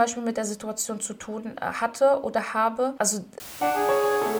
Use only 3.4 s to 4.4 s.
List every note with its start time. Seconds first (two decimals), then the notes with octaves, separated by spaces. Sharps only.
3.61 D4 F#5
3.76 G#4
3.89 C#5
4.22 A3 A4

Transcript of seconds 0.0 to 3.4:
Beispiel mit der Situation zu tun äh, hatte oder habe, also